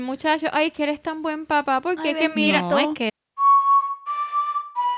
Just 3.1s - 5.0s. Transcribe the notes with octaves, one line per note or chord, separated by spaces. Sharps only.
C#6
D6
B5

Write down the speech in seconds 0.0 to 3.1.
muchacho, ay, que eres tan buen papá, porque Ay, es que mira, No, es que